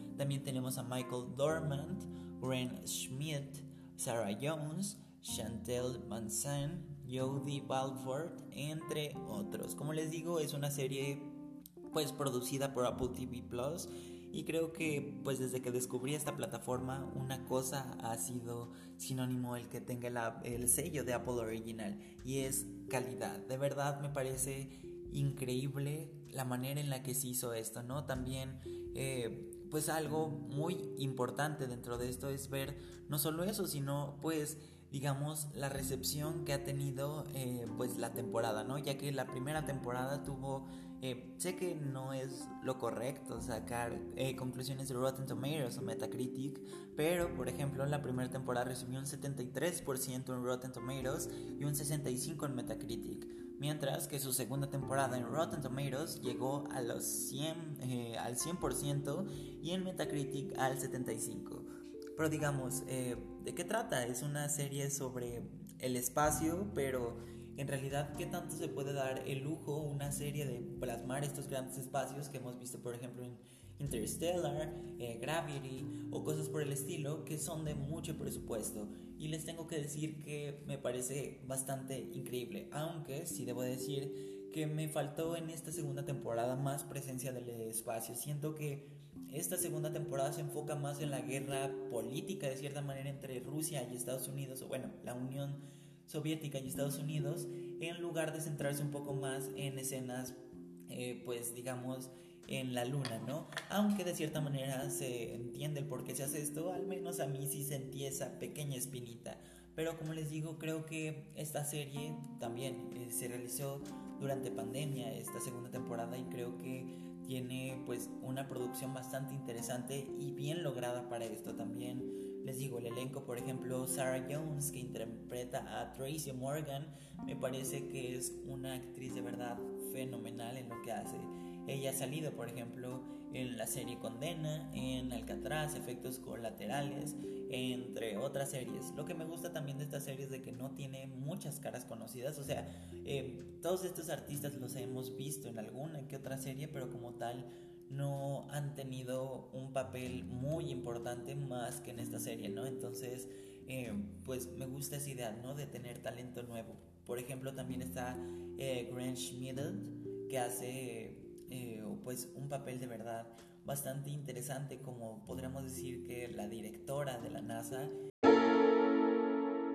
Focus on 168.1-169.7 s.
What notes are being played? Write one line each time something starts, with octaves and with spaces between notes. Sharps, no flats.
A#3 C#4 E4 A4 A#4